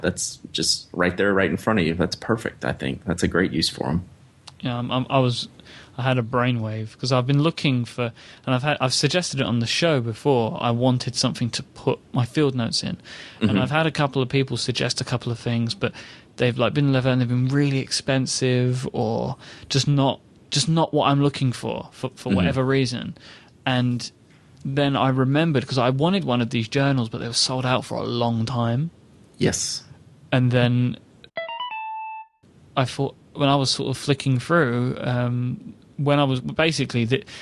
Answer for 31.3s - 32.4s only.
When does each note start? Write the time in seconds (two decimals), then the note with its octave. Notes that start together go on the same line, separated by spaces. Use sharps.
31.37 E5
31.49 A#5
31.60 B5
31.71 A5